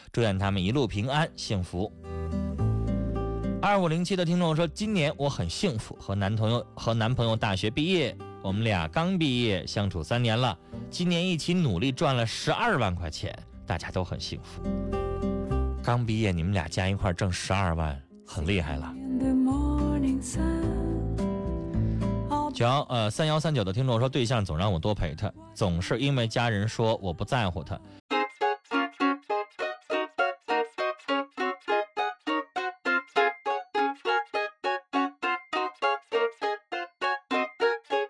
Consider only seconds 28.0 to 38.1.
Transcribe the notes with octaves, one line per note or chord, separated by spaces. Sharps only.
C4 D#4 G#4 C5
G#4 C#5 F#5
A#3 C#4 F4
C#4 F#4 C5
G#4 C5 D#5
F#4 C5 D#5 F#5
D#4 F#4 A#4 D#5
F#4 C#5 F5
A#3 D#4 F#4 A#4
F#4 C5 D#5
C#4 G#4 C#5
C4 F#4 C#5
F4 G#4 D#5
G#4 D#5 F#5
D#4 A#4 C#5
F#4 C5 F#5
C4 F4 C5 F5
C4 F4 G#4
G#4 C#5 F#5
C#4 F4 G#4
F#4 A#4 F5 G#5
G#4 D#5 G#5
F#4 C#5 G#5
C#4 F#4 C#5 F#5
C4 F4 C5 F#5
D#4 F#4 C5
G#4 C#5 F5
A#3 D#4 A#4 C#5
G#4 D#5 G#5
F4 C5 F#5
F#4 C#5 G#5
C4 F#4 A#4 D#5
F#4 A#4 F5 G#5
G#4 C#5 G#5